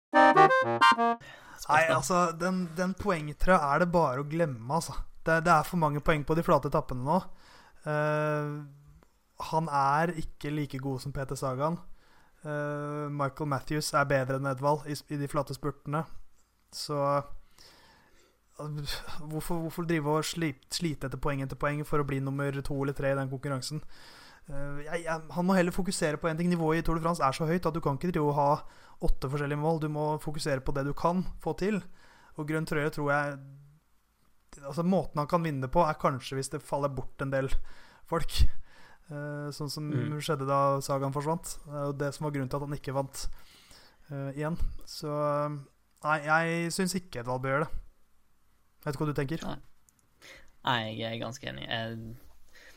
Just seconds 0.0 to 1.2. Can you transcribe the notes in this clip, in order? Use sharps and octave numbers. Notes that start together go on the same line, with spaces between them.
C4 D#4 D5
D#3 F#4 G4
C5
A#2
A#5 C6 D6 F6 G6
A#3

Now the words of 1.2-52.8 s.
Nei, altså, den, den poengtrøya er det bare å glemme, altså. Det, det, er for mange poeng på de flate etappene nå. Uh, han er ikke like god som Peter Sagan. Uh, Michael Matthews er bedre enn Edvald i, i de flate spurtene. Så Hvorfor, hvorfor drive og slite etter poeng etter poeng for å bli nummer to eller tre i den konkurransen? Eh, jeg, jeg, han må heller fokusere på en ting. Nivået i Tour de France er så høyt at du kan ikke drive og ha åtte forskjellige mål. Du må fokusere på det du kan få til. Og grønn trøye tror jeg Altså Måten han kan vinne det på, er kanskje hvis det faller bort en del folk. Uh, sånn som mm. skjedde da sagaen forsvant. Er det som var grunnen til at han ikke vant uh, igjen. Så nei, jeg syns ikke Edvald bør gjøre det. Vet du hva du tenker? Nei. Nei, jeg er ganske enig. Jeg,